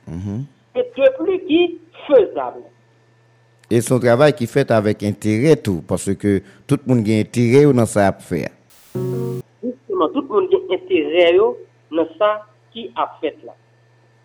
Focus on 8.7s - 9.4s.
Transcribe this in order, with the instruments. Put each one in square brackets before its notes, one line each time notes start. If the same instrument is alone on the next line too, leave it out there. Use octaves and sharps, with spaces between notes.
[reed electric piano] C3 [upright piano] F#3
[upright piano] A#3